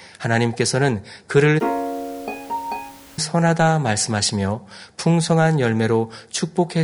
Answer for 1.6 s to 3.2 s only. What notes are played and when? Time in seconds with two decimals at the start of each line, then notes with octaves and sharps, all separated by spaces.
1.61 C#4 F4 A#4
2.28 G#5
2.50 A#5
2.71 G#5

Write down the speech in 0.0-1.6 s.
하나님께서는 그를